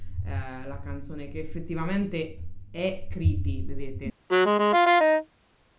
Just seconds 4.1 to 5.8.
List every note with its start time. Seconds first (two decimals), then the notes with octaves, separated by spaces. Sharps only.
4.32 F#3
4.46 G#3
4.59 G#3
4.73 F4
4.86 F4
5.01 D#4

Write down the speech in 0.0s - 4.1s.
eh, la canzone, che effettivamente è creepy, vedete.